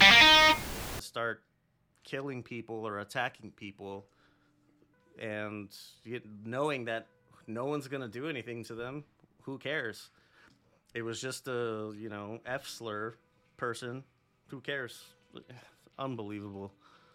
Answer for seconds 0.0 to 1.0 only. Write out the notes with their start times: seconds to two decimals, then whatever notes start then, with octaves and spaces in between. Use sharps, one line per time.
0.02 G3
0.12 A#3
0.21 D#4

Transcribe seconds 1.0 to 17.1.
start killing people or attacking people and knowing that no one's gonna do anything to them who cares? It was just a you know f slur person. Who cares? Unbelievable.